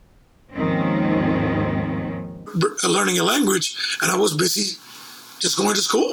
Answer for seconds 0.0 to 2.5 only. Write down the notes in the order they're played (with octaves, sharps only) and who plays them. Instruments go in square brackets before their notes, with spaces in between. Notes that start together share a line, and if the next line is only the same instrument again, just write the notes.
[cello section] D#2 G#2 D#3 F3 C4 C#4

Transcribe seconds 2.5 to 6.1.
learning a language, and I was busy just going to school.